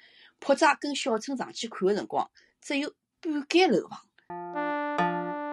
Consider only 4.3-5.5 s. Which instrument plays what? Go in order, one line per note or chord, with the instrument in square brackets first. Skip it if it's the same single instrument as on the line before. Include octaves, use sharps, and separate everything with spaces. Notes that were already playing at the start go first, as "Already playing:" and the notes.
Already playing: [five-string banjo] F3
[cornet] D4
[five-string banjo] F3 [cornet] D4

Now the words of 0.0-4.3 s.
破寨跟小春上去看的辰光，只有半间楼房，